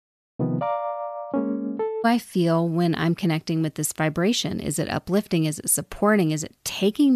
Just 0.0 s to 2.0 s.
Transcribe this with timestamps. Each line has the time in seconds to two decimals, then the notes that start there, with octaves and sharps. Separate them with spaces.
0.39 C3 D#3 F3 B3
0.61 D5 F5 A#5 D6
1.34 G#3 A#3 C#4
1.79 A4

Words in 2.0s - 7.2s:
I feel when I'm connecting with this vibration? Is it uplifting? Is it supporting? Is it taking